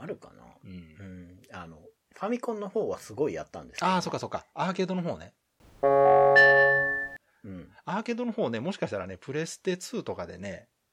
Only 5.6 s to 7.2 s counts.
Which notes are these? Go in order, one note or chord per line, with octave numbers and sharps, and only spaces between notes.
C#3
F#5
A6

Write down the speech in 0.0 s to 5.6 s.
あるかなう。うんん。あの、ファミコンの方はすごいやったんですけどああ、そっかそっか。アーケードの方ね。